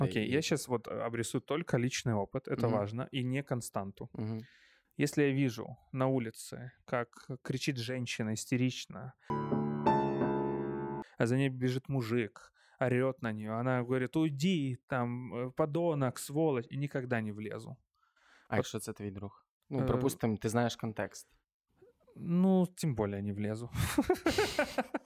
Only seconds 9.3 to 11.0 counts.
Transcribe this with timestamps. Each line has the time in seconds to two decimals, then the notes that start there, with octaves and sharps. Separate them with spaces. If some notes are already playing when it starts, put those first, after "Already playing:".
Already playing: D2 A2 B5
9.52 D2
9.86 C#2 A5
10.21 C#2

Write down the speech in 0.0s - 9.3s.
Окей, і... я сейчас вот обрисую только личный опыт, это угу. важно, и не константу. Угу. Если я вижу на улице, как кричит женщина истерично,